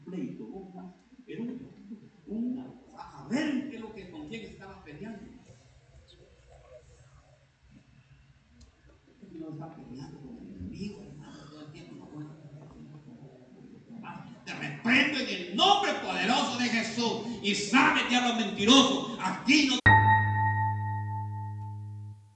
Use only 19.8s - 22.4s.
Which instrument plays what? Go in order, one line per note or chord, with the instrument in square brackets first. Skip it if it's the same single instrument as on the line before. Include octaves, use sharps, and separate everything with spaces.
[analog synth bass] G#2 [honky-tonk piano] A5 A#6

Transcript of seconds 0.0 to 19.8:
pleito, era un, una, a ver lo que, con quién estaba peleando. No está peleando con el enemigo, todo el tiempo, Te reprendo en el nombre poderoso de Jesús y sabes ya lo mentiroso. Aquí no